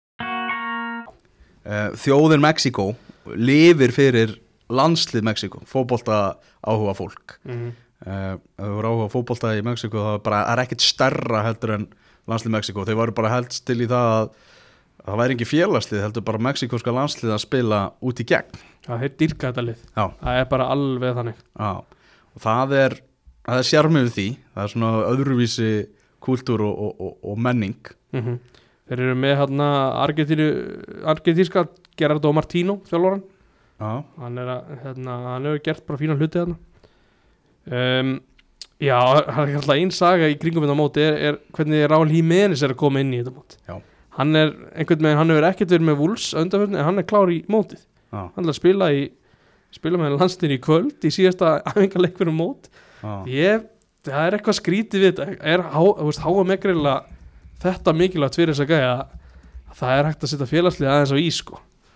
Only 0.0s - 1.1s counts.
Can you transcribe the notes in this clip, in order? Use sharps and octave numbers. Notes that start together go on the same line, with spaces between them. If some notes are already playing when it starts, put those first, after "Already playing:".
A#3 F#4
A#3 A#5 C#6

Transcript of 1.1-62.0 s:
uh, Þjóðin Mexiko lifir fyrir landslið Mexiko fótbolta áhuga fólk. Mm -hmm. uh, þú eru áhuga fótbolta í Mexiko það bara, er ekkit stærra heldur en landslið Mexiko þeir varu bara helst til í það að að það væri ekki félagslið heldur bara mexikoska landslið að spila út í gegn. Það er dyrka þetta lið. Já, Það er bara alveg þannig. Já. Og það er, það er sjarmið við því. Það er svona öðruvísi kúltúr og, og, og, og menning. Mm Þeir eru með hérna argentíska Gerardo Martino þjálfvaran Já, hann, er að, hérna, hann hefur gert bara fína hluti þarna. Um, Já, það er alltaf einn saga í kringum þetta móti er, er hvernig Raúl Jiménez er að koma inn í þetta móti Já. Hann er einhvern veginn, hann hefur ekkert verið með vúls undanfjörn en hann er klár í mótið. Já, hann er að spila í spila með landslinni í kvöld í síðasta æfingarleik fyrir mót. Já. ég, það er eitthvað skrítið við þetta. Er háa megriðlega þetta mikilvægt fyrir þess að gæja að það er hægt að setja félagslið aðeins á ís sko.